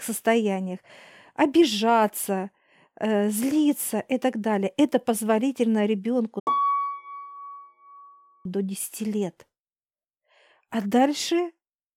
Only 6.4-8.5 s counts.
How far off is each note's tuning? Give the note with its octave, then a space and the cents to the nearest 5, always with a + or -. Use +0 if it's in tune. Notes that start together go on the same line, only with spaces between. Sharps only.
C#6 +30